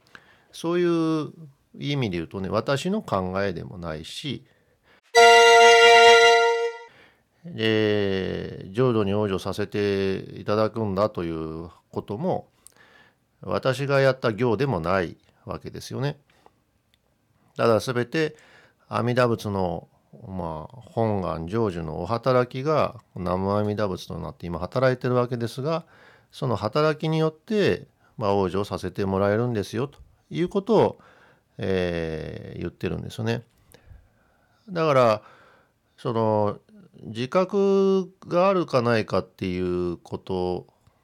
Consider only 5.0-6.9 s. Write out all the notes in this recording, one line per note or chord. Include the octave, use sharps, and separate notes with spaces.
A#4 F5 B6